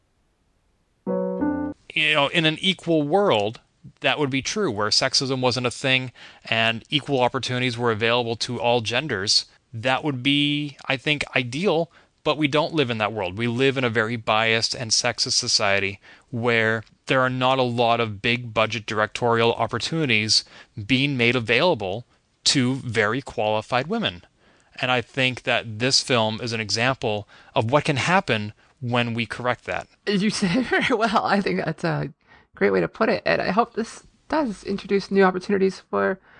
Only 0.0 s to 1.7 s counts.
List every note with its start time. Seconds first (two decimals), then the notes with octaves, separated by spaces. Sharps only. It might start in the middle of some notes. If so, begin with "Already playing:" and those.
1.07 F#3 B4 C#5
1.39 F2 D4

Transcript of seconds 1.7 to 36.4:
you know, in an equal world, that would be true, where sexism wasn't a thing and equal opportunities were available to all genders. That would be, I think, ideal, but we don't live in that world. We live in a very biased and sexist society where there are not a lot of big budget directorial opportunities being made available to very qualified women. And I think that this film is an example of what can happen when we correct that. You said very well. I think that's a great way to put it. And I hope this does introduce new opportunities for